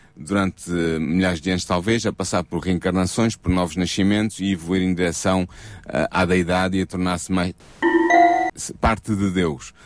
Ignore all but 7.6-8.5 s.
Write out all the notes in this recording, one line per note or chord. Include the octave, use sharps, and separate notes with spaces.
E4 F4
F5 F#5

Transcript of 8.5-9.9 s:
parte de Deus.